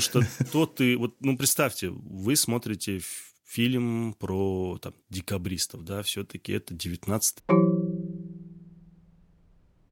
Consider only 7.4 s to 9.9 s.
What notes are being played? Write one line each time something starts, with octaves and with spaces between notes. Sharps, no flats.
E3 F#3 E4 G4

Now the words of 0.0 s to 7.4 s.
что то ты... Вот, ну, представьте, вы смотрите фильм про там, декабристов, да, все-таки это 19